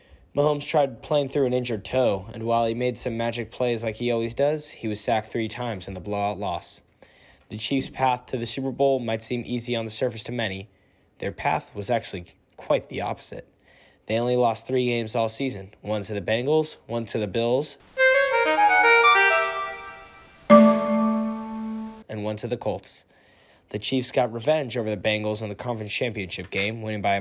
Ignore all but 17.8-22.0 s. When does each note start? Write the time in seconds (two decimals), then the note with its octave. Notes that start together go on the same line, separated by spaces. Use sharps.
17.99 C5
18.14 C#5
18.33 A#4
18.46 D#4
18.57 G#5
18.70 F#5
18.84 A#4
19.04 D6
19.15 G4
19.30 E5
20.50 A3 D5 D6